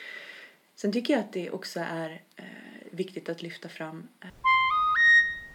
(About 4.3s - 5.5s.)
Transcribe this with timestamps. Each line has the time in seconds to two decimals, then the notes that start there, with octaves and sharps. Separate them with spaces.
4.44 C6
4.70 D#6
4.96 A#6